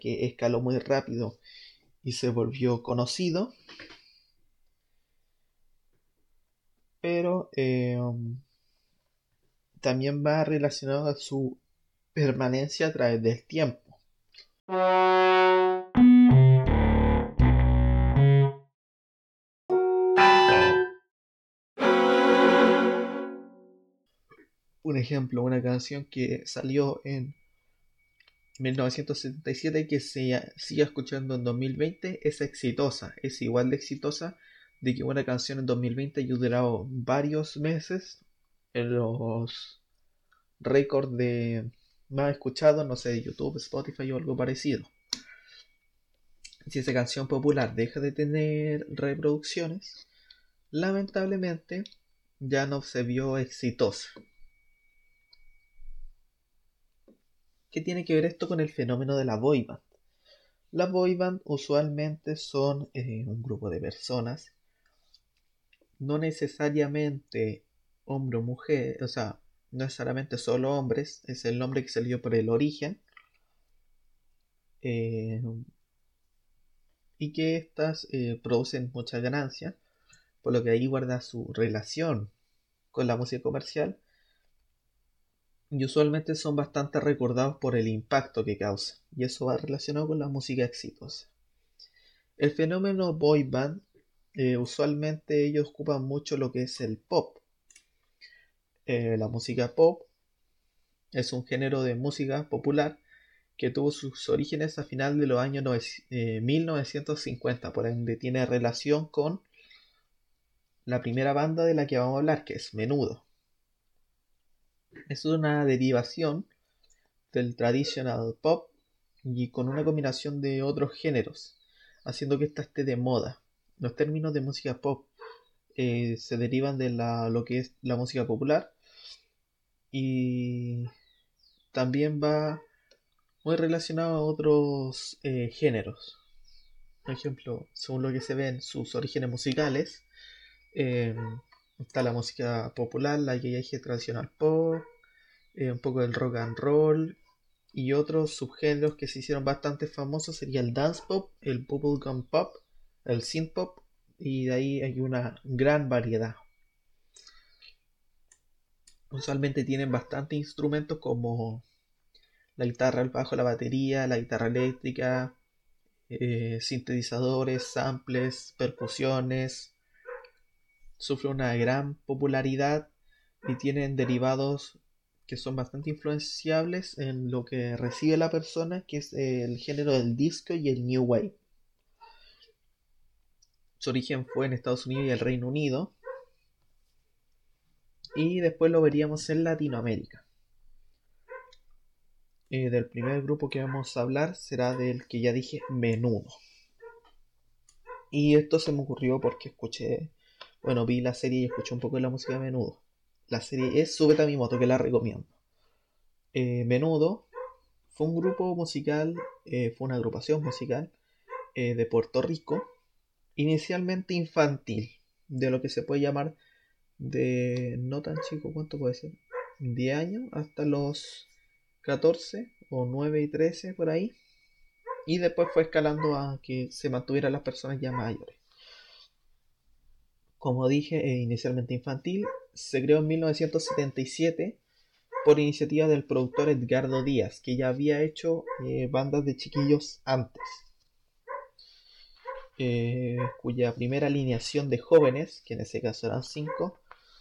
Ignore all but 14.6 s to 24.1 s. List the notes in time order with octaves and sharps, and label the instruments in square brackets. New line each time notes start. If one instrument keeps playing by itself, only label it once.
[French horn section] F#3
[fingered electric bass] B3
C3
D1
B1
C#3
[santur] F#4 A#4
[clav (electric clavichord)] F#3 G3 [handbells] G5 [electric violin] A5 B5
[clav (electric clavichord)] A#1 F#2 [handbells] G6
[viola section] F#3 A#3 C4 C#4 B4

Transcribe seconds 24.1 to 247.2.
Un ejemplo, una canción que salió en 1977 y que se sigue escuchando en 2020 es exitosa, es igual de exitosa de que una canción en 2020 haya durado varios meses en los récords de más escuchados, no sé, YouTube, Spotify o algo parecido. Si esa canción popular deja de tener reproducciones, lamentablemente ya no se vio exitosa. ¿Qué tiene que ver esto con el fenómeno de la boyband? Las boyband usualmente son eh, un grupo de personas, no necesariamente hombre o mujer, o sea, no necesariamente solo hombres, es el nombre que salió por el origen. Eh, y que estas eh, producen mucha ganancia, por lo que ahí guarda su relación con la música comercial. Y usualmente son bastante recordados por el impacto que causa, y eso va relacionado con la música exitosa. El fenómeno boy band, eh, usualmente ellos ocupan mucho lo que es el pop, eh, la música pop es un género de música popular que tuvo sus orígenes a final de los años 1950, eh, por ende tiene relación con la primera banda de la que vamos a hablar, que es Menudo. Es una derivación del traditional pop y con una combinación de otros géneros, haciendo que esta esté de moda. Los términos de música pop eh, se derivan de la, lo que es la música popular y también va muy relacionado a otros eh, géneros. Por ejemplo, según lo que se ve en sus orígenes musicales, eh, está la música popular, la que tradicional pop, un poco del rock and roll y otros subgéneros que se hicieron bastante famosos sería el dance pop, el bubblegum pop, el synth pop y de ahí hay una gran variedad. Usualmente tienen bastantes instrumentos como la guitarra, el bajo, la batería, la guitarra eléctrica, eh, sintetizadores, samples, percusiones. Sufre una gran popularidad y tienen derivados que son bastante influenciables en lo que recibe la persona, que es el género del disco y el new wave. Su origen fue en Estados Unidos y el Reino Unido. Y después lo veríamos en Latinoamérica. Eh, del primer grupo que vamos a hablar será del que ya dije, Menudo. Y esto se me ocurrió porque escuché, bueno, vi la serie y escuché un poco de la música de Menudo. La serie es Súbete a mi moto, que la recomiendo. Eh, Menudo fue un grupo musical, eh, fue una agrupación musical de Puerto Rico inicialmente infantil, de lo que se puede llamar de no tan chico, ¿cuánto puede ser? 10 años hasta los 14 o 9 y 13 por ahí. Y después fue escalando a que se mantuvieran las personas ya mayores. Como dije, eh, inicialmente infantil, se creó en 1977 por iniciativa del productor Edgardo Díaz, que ya había hecho eh, bandas de chiquillos antes. Eh, cuya primera alineación de jóvenes, que en ese caso eran cinco,